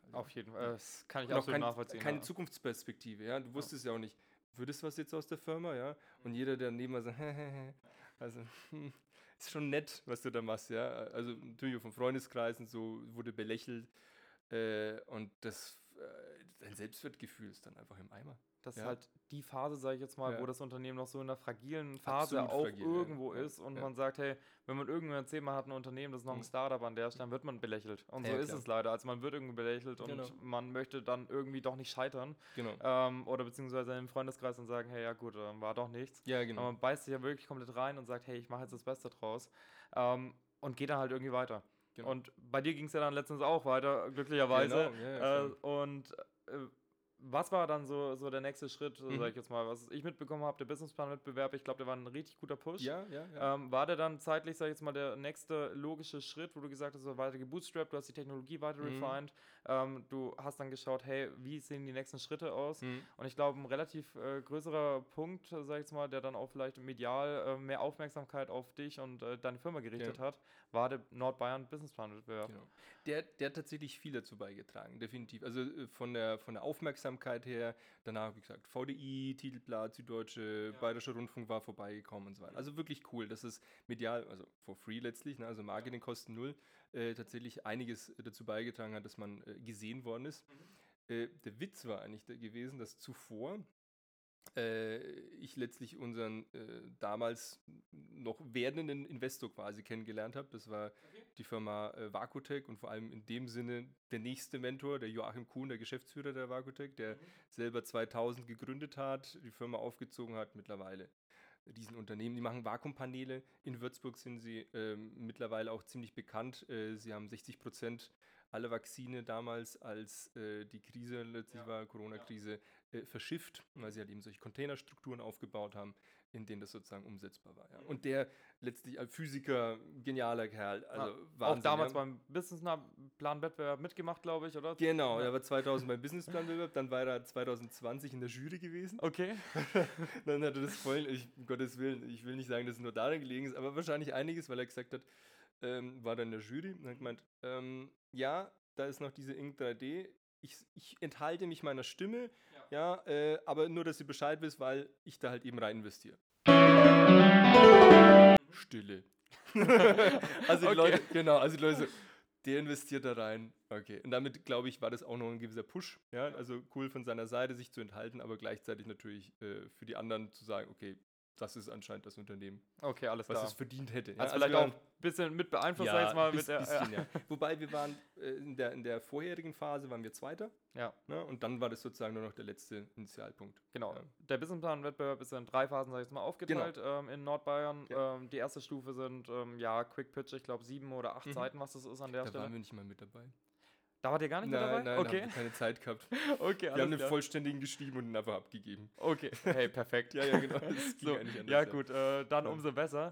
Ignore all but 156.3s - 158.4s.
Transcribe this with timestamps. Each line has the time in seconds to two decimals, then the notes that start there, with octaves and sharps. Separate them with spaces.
156.48 E3 C#4
156.67 C#4
156.78 D4
156.84 C#4
157.08 F#3
157.20 G3
157.44 B3
157.54 A3 B4
157.63 A4
157.72 G4
157.81 F#4
157.90 G3 E4
158.08 D4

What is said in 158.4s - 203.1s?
Stille. also die Okay. Leute, genau, also die Leute so, der investiert da rein. Okay. Und damit, glaube ich, war das auch noch ein gewisser Push. Ja, also cool von seiner Seite, sich zu enthalten, aber gleichzeitig natürlich äh, für die anderen zu sagen, okay, das ist anscheinend das Unternehmen, Okay, alles was klar. es verdient hätte. Ja, also wir vielleicht auch waren- ein bisschen mit beeinflusst, sag ich mal. bis, mit der, bisschen, ja. Wobei wir waren äh, in, der, in der vorherigen Phase waren wir Zweiter ja, ne? und dann war das sozusagen nur noch der letzte Initialpunkt. genau. Ja. Der Businessplan-Wettbewerb ist in drei Phasen, sag ich jetzt mal, aufgeteilt ähm, in Nordbayern. Ja. Ähm, die erste Stufe sind, ähm, ja, Quick Pitch, ich glaube, sieben oder acht Mhm. Seiten, was das ist an der Da Stelle. waren wir nicht mal mit dabei. Da wart ihr gar nicht nein, mit dabei? nein, okay. haben keine Zeit gehabt. okay, Wir haben klar. vollständigen geschrieben und ihn einfach abgegeben. Okay, hey, perfekt. Ja, ja, genau. Das So, ja, gut, äh, dann Ja. umso besser.